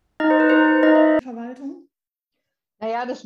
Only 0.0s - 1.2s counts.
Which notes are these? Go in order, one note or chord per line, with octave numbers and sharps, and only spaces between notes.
D#4 D#5
C5
B4
D#4 C5
D#4 D#5
E5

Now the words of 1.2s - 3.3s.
Verwaltung? Naja, das